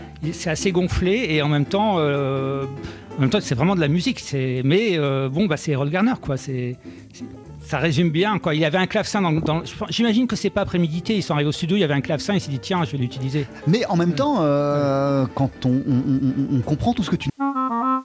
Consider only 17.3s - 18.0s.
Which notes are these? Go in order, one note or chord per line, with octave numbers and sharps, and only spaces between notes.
C#4
C4
A#3
C4